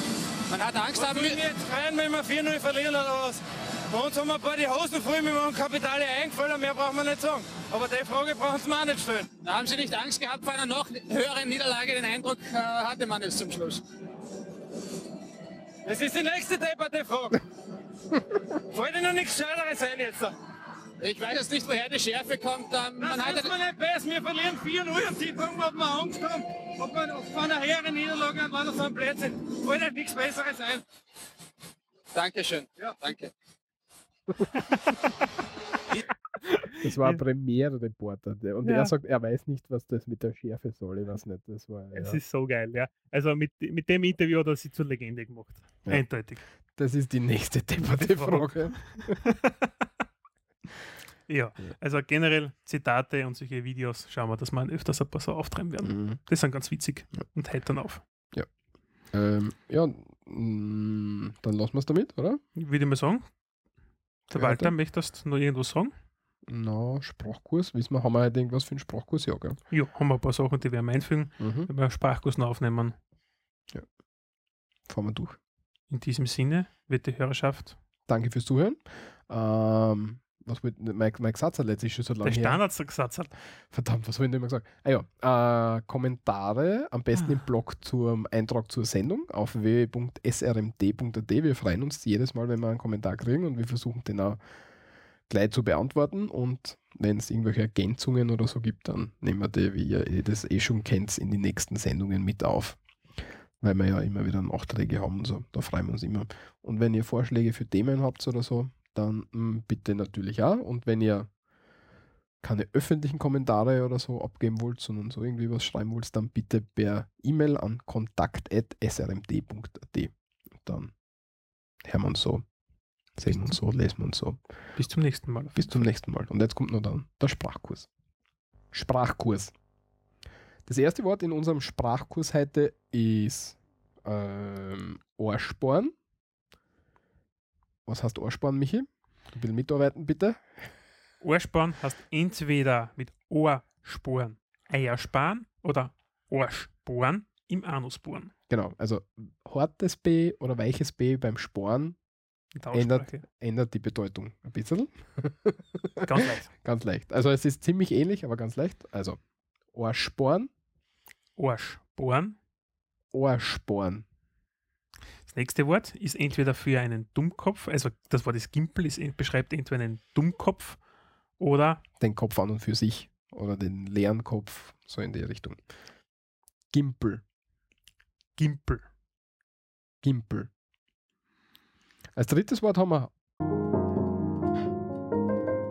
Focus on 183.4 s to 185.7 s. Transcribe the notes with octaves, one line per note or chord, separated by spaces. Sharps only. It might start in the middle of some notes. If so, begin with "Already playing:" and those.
Already playing: F#2 D#3 F4
G#3
F#2
F#2
D#3
G#2 F4
F#3
C#4
G#2 A#4
C5
G#2
C5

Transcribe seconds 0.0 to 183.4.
Man hat Angst haben wir jetzt freuen, wenn wir 4-0 verlieren oder was? Bei uns haben wir ein paar die Hosen voll mit einem Kapitale eingefallen, mehr brauchen wir nicht sagen. Aber die Frage brauchen Sie mir auch nicht stellen. Haben Sie nicht Angst gehabt vor einer noch höheren Niederlage? Den Eindruck äh, hatte man jetzt zum Schluss. Das ist die nächste depperte Frage. Fällt Ihnen noch nichts Scheideres ein jetzt? Ich weiß jetzt nicht, woher die Schärfe kommt. Ähm, man Das hatte, ist mir nicht besser, wir verlieren 4-0 und Sie fragen, ob wir Angst haben, ob wir von einer höheren Niederlage an war so ein Blödsinn. Fällt Ihnen nichts Besseres ein. Dankeschön. Ja. Danke. Das war ein Premiere-Reporter. Und Ja. er sagt, er weiß nicht, was das mit der Schärfe soll. Ich weiß nicht. Das war, Es ja. ist so geil, ja. Also mit, mit dem Interview hat er sie zur Legende gemacht. Ja. Eindeutig. das ist die nächste depperte Frage. Ja, also generell Zitate und solche Videos schauen wir, dass wir öfters ein paar so auftreiben werden. Mhm. Das sind ganz witzig Ja. und heitern auf. Ähm, ja, mh, dann lassen wir es damit, oder? Würde ich mal sagen. Der Ja, Walter, dann. möchtest du noch irgendwas sagen? Na, Sprachkurs. Wissen wir, haben wir heute irgendwas für einen Sprachkurs? Ja, gell? Ja, haben wir ein paar Sachen, die werden wir einfügen, Mhm. wenn wir Sprachkurs noch aufnehmen. Fahren wir durch. In diesem Sinne wird die Hörerschaft, Danke fürs Zuhören. Ähm, was wird mein, mein Satz letztlich schon so lange der her? Standardsatz hat. Verdammt, was habe ich denn immer gesagt? Ah ja, äh, Kommentare am besten Ah. im Blog zum Eintrag zur Sendung auf www.srmd.at. Wir freuen uns jedes Mal, wenn wir einen Kommentar kriegen und wir versuchen den auch gleich zu beantworten. Und wenn es irgendwelche Ergänzungen oder so gibt, dann nehmen wir die, wie ihr eh das eh schon kennt, in die nächsten Sendungen mit auf. Weil wir ja immer wieder Nachträge haben und so. Da freuen wir uns immer. Und wenn ihr Vorschläge für Themen habt oder so, dann mh, bitte natürlich auch. Und wenn ihr keine öffentlichen Kommentare oder so abgeben wollt, sondern so irgendwie was schreiben wollt, dann bitte per E-Mail an kontakt.srmd.at. Dann hören wir uns so, sehen wir uns so, lesen wir uns so. Bis zum nächsten Mal. Bis zum nächsten Mal. Und jetzt kommt noch dann der Sprachkurs. Sprachkurs. Das erste Wort in unserem Sprachkurs heute ist ähm, Ohrsporn. Was heißt Ohrsporn, Michi? Ein bisschen mitarbeiten, bitte. Ohrsporn heißt entweder mit Ohrsporen Eiersparen oder Ohrsporen im Anusbohren. Genau, also hartes B oder weiches B beim Sporn Ändert. Ändert die Bedeutung ein bisschen. Ganz leicht. Ganz leicht. Also es ist ziemlich ähnlich, aber ganz leicht. Also Ohrsporn, Ohrsporen. Ohrsporn. Das nächste Wort ist entweder für einen Dummkopf, also das Wort ist Gimpel, ist, beschreibt entweder einen Dummkopf oder Den Kopf an und für sich. Oder den leeren Kopf, so in die Richtung. Gimpel. Gimpel. Gimpel. Als drittes Wort haben wir